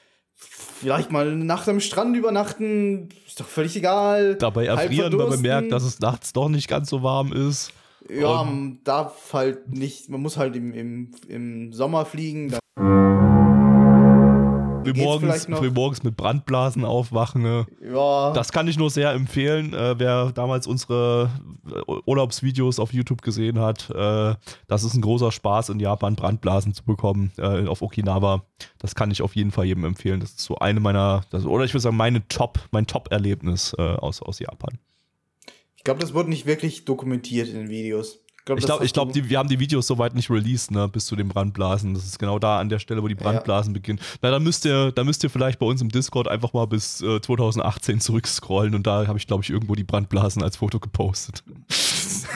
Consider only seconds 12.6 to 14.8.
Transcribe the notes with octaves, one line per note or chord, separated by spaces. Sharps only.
G2
C#2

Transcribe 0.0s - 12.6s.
Vielleicht mal eine Nacht am Strand übernachten, ist doch völlig egal. Dabei erfrieren, wenn man merkt, dass es nachts doch nicht ganz so warm ist. Ja, Und man darf halt nicht, man muss halt im, im, im Sommer fliegen, dann